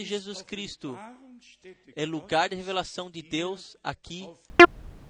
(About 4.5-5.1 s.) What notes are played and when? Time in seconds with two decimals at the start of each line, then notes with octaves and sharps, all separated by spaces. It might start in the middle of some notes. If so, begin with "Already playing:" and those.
4.59 F4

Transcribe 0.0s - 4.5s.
Jesus Cristo é lugar de revelação de Deus aqui